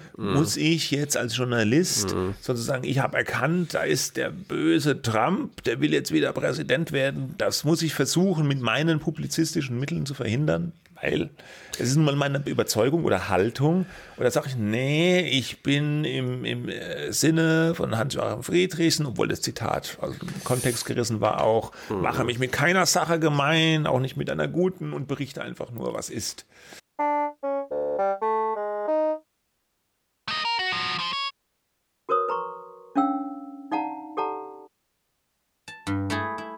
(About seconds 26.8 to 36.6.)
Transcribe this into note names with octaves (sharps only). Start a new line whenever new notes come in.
D4
C#4
D2
G3
A3
G#3
D#4
A3 D#5
A#4
F#4
F3 F#4
F3 C5
C#5
F#4 A#4 B4 C#5 D#6
B4 A#5 C6 C#6
C#4 D4 C#5 F5 G5 E6
D#4 D5 F5 F#5 A5 A#5
G4 A4 D5 F#5 A5 A#5
A5
G2
A3 E4 G#4
E4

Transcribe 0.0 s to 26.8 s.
Muss ich jetzt als Journalist sozusagen, ich habe erkannt, da ist der böse Trump, der will jetzt wieder Präsident werden. Das muss ich versuchen, mit meinen publizistischen Mitteln zu verhindern, weil es ist nun mal meine Überzeugung oder Haltung. Oder sage ich, nee, ich bin im, im äh, Sinne von Hans-Joachim Friedrichsen, obwohl das Zitat aus dem Kontext gerissen war auch, mache mich mit keiner Sache gemein, auch nicht mit einer guten und berichte einfach nur, was ist.